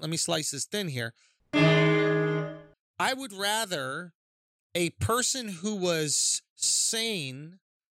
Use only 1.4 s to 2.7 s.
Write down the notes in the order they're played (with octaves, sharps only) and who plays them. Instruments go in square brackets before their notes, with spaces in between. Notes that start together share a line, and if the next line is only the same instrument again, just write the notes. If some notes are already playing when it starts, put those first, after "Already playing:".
[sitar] D#3 G#3 D4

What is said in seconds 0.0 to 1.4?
Let me slice this thin here.